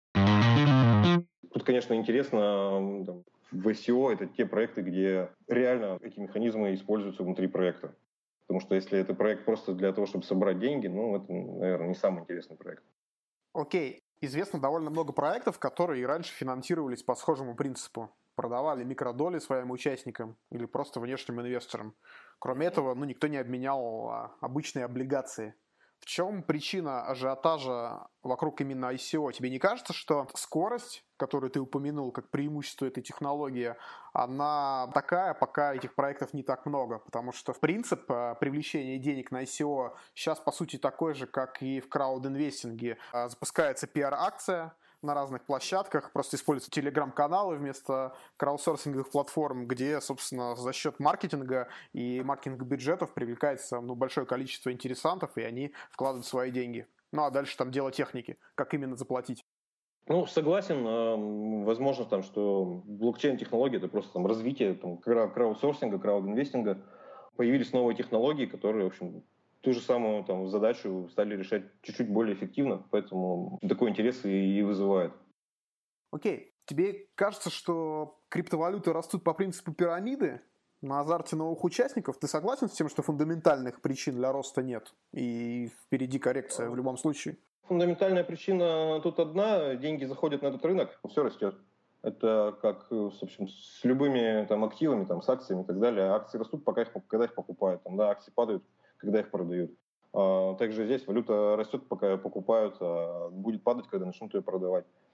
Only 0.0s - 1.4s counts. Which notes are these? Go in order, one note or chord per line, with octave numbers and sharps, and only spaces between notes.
G2
G#2
A#2
D3
D3
C3
A#2
G#2
F3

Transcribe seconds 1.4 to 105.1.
Тут, конечно, интересно, там, в SEO это те проекты, где реально эти механизмы используются внутри проекта. Потому что если это проект просто для того, чтобы собрать деньги, ну, это, наверное, не самый интересный проект. Окей. Известно довольно много проектов, которые и раньше финансировались по схожему принципу продавали микродоли своим участникам или просто внешним инвесторам. Кроме этого, ну, никто не обменял а, обычные облигации. В чем причина ажиотажа вокруг именно ICO? Тебе не кажется, что скорость, которую ты упомянул как преимущество этой технологии, она такая, пока этих проектов не так много? Потому что, в принципе, привлечение денег на ICO сейчас, по сути, такой же, как и в краудинвестинге. Запускается PR-акция, на разных площадках, просто используются телеграм-каналы вместо краудсорсинговых платформ, где, собственно, за счет маркетинга и маркетинг бюджетов привлекается ну, большое количество интересантов, и они вкладывают свои деньги. Ну а дальше там дело техники, как именно заплатить. Ну, согласен. Возможно, там, что блокчейн-технология— это просто там, развитие там, краудсорсинга, краудинвестинга. Появились новые технологии, которые, в общем, ту же самую там, задачу стали решать чуть-чуть более эффективно, поэтому такой интерес и, и вызывает. Окей. Тебе кажется, что криптовалюты растут по принципу пирамиды на азарте новых участников? Ты согласен с тем, что фундаментальных причин для роста нет и впереди коррекция в любом случае? Фундаментальная причина тут одна. Деньги заходят на этот рынок, все растет. Это как в общем, с любыми там, активами, там, с акциями и так далее. Акции растут, пока их, когда их покупают. Там, да, акции падают, когда их продают. А, также здесь валюта растет, пока ее покупают, а будет падать, когда начнут ее продавать.